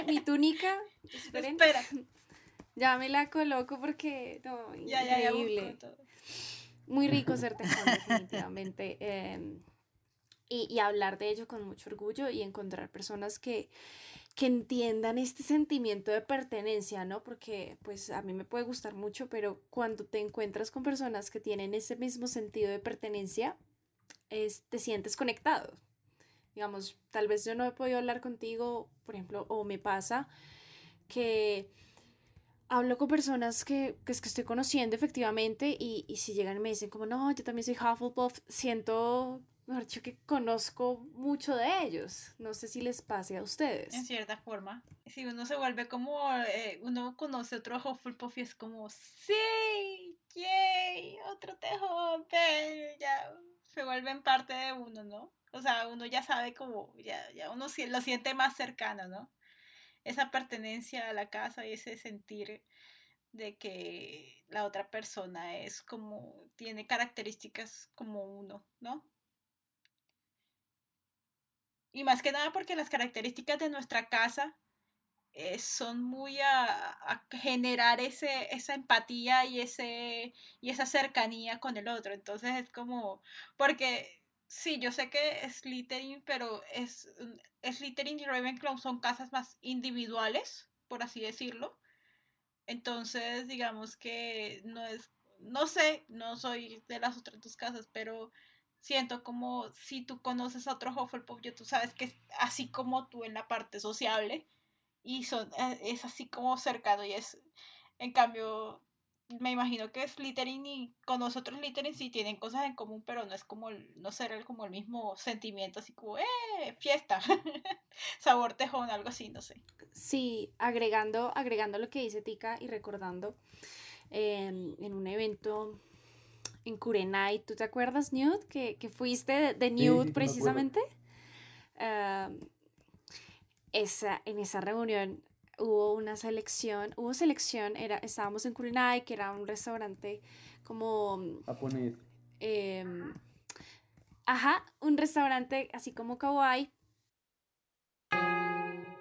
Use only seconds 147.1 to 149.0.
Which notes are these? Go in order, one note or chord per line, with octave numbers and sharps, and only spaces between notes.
F3 F#3 G#4